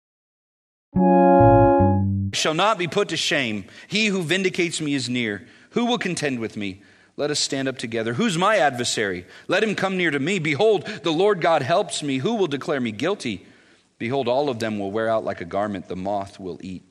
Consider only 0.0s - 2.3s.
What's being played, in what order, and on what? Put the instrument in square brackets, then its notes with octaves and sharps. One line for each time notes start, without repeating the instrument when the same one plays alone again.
[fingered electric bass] F#3 [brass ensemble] C#4 F4 G#5
[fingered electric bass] G#1 A#2
G2 G3